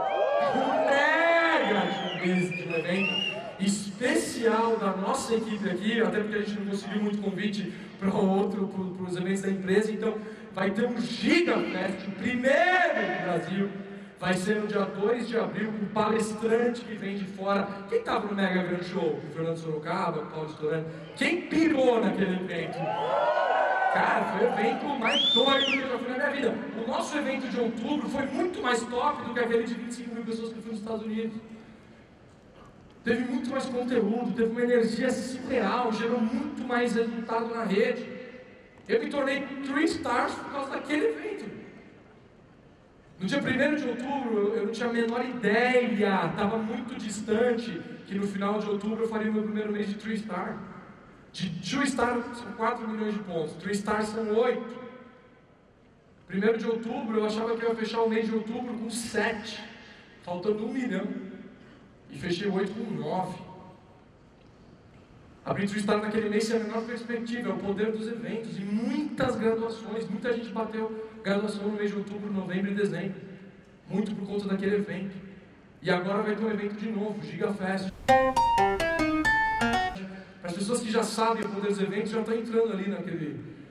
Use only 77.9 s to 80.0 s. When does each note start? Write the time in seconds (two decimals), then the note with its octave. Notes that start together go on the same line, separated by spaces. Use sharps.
78.08 C4
78.36 A#5
78.58 G3
78.80 E4
78.99 D#4
79.25 A4
79.61 A#3
79.73 F#4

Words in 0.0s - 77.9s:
um mega de um evento especial da nossa equipe aqui, até porque a gente não conseguiu muito convite para outro, para os eventos da empresa, então vai ter um Giga Fest, o primeiro do Brasil. Vai ser no dia 2 de abril, com um palestrante que vem de fora. Quem estava no Mega Grand Show? O Fernando Sorocaba, o Paulo Storani. Quem pirou naquele evento? Cara, foi o evento mais doido que eu já fui na minha vida. O nosso evento de outubro foi muito mais top do que aquele de 25 mil pessoas que eu fui nos Estados Unidos. Teve muito mais conteúdo, teve uma energia surreal, gerou muito mais resultado na rede. Eu me tornei three stars por causa daquele evento. No dia 1 de outubro, eu não tinha a menor ideia, estava muito distante, que no final de outubro eu faria meu primeiro mês de three star. De two star são 4 milhões de pontos, three star são 8. 1 de outubro eu achava que eu ia fechar o mês de outubro com 7, faltando um milhão. E fechei o 8 com 9. Abrir o estar naquele mês sem a menor perspectiva, é o poder dos eventos. E muitas graduações, muita gente bateu graduação no mês de outubro, novembro e dezembro. Muito por conta daquele evento. E agora vai ter um evento de novo, Giga Fest.